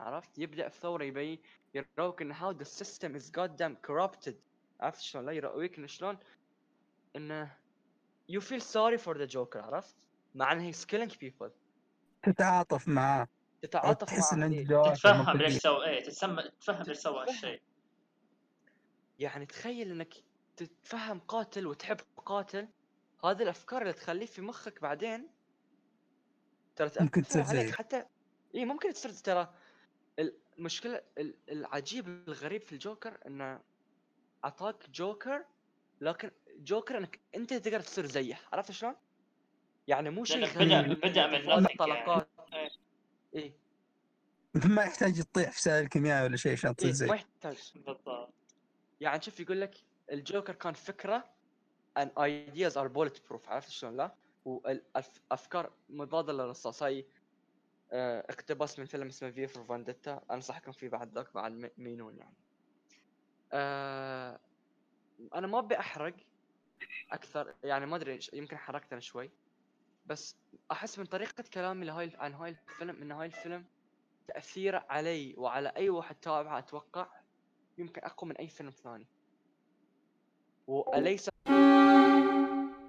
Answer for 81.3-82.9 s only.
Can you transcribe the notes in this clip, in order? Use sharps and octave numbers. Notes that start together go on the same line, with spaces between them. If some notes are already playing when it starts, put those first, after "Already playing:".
C#4 G4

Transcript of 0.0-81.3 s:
عرفت؟ يبدأ ثورة يبين يراوك ان how the system is god damn corrupted عرفت شلون؟ لا يراويك إنه شلون؟ إنه you feel sorry for the Joker عرفت؟ مع إنه he's killing people تتعاطف معاه تتعاطف تحس ان عنده إيه. دوافع تتفهم. ليش سوى إيه تتسمى تتفهم ليش سوى هالشيء يعني تخيل إنك تتفهم قاتل وتحب قاتل. هذه الأفكار اللي تخليه في مخك بعدين ترى ممكن تصير زيه. حتى إي ممكن تصير ترى المشكلة ال- العجيب الغريب في الجوكر انه أعطاك جوكر لكن جوكر إنك أنت تقدر تصير زيه عرفت شلون؟ يعني مو شيء بدأ- بدأ من يعني. طلقات إيه. إي ما يحتاج تطيح في سائل كيميائي ولا شيء عشان تصير إي زي ما يحتاج بالضبط يعني شوف يقول لك الجوكر كان فكرة ان ideas are bulletproof عرفت شلون لا؟ والأفكار مضاده هاي آه، اقتباس من فيلم اسمه V for Vendetta أنصحكم فيه بعد ذاك بعد مينون يعني. آه، أنا ما أبي أحرق أكثر يعني ما أدري يمكن حرقت أنا شوي. بس أحس من طريقة كلامي لهاي عن هاي الفيلم إن هاي الفيلم تأثيره علي وعلى أي واحد تابعه أتوقع يمكن أقوى من أي فيلم ثاني. وأليس